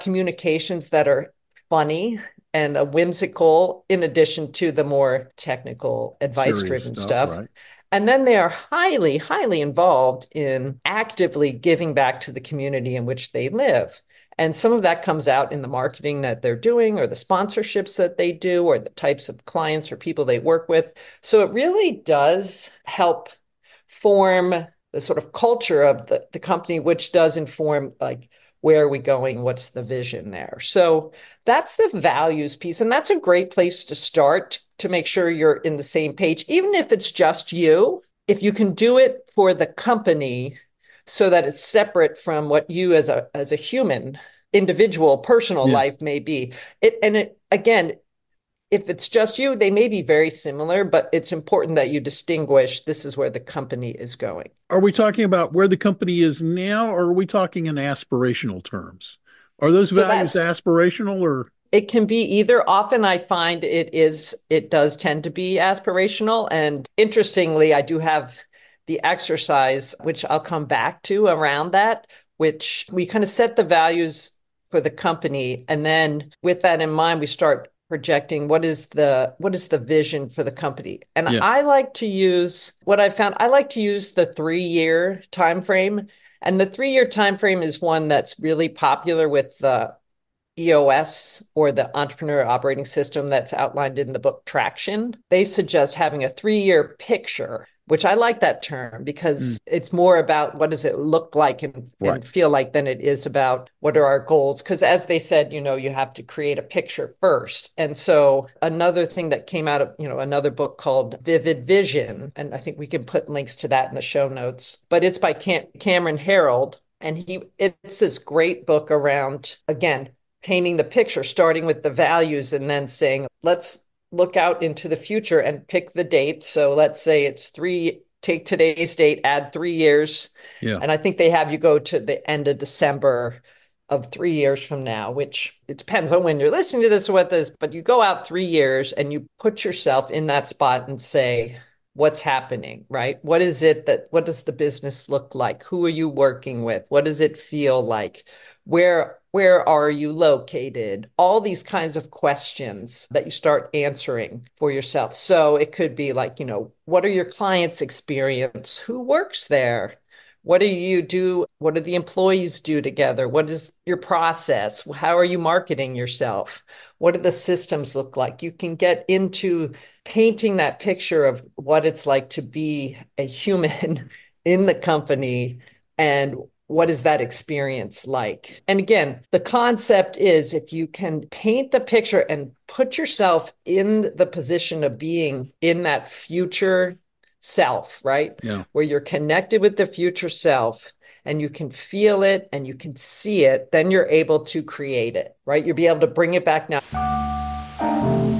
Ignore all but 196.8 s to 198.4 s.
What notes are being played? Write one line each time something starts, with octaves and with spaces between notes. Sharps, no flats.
D2 F#5 D6
A3 D4 D#4 D#5 F5 G5
E2 C3 A3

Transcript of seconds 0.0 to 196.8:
communications that are funny and a whimsical in addition to the more technical advice driven stuff, stuff. Right. And then they are highly, highly involved in actively giving back to the community in which they live. And some of that comes out in the marketing that they're doing, or the sponsorships that they do, or the types of clients or people they work with. So it really does help form the sort of culture of the, the company, which does inform like where are we going? What's the vision there? So that's the values piece and that's a great place to start to make sure you're in the same page even if it's just you if you can do it for the company so that it's separate from what you as a as a human individual personal yeah. life may be. It and it again if it's just you, they may be very similar, but it's important that you distinguish this is where the company is going. Are we talking about where the company is now, or are we talking in aspirational terms? Are those so values aspirational or? It can be either. Often I find it is, it does tend to be aspirational. And interestingly, I do have the exercise, which I'll come back to around that, which we kind of set the values for the company. And then with that in mind, we start projecting what is the what is the vision for the company. And yeah. i like to use what i found i like to use the three year time frame and the three year time frame is one that's really popular with the eos or the entrepreneur operating system that's outlined in the book traction. They suggest having a three year picture which I like that term because mm. it's more about what does it look like and, right. and, feel like than it is about what are our goals. Because as they said, you know, you have to create a picture first. And so another thing that came out of, you know, another book called Vivid Vision, and I think we can put links to that in the show notes, but it's by Cam- Cameron Herold. And he, it's this great book around, again, painting the picture, starting with the values and then saying, let's look out into the future and pick the date. So let's say it's three, take today's date, add three years. Yeah. And I think they have you go to the end of December of three years from now, which it depends on when you're listening to this or what this, but you go out three years and you put yourself in that spot and say, what's happening, right? What is it that, what does the business look like? Who are you working with? What does it feel like? Where, where are you located? All these kinds of questions that you start answering for yourself. So it could be like, you know, what are your clients' experience? Who works there? What do you do? What do the employees do together? What is your process? How are you marketing yourself? What do the systems look like? You can get into painting that picture of what it's like to be a human in the company and what is that experience like? And again, the concept is if you can paint the picture and put yourself in the position of being in that future self, right? Yeah. Where you're connected with the future self and you can feel it and you can see it, then you're able to create it, right? You'll be able to bring it back now.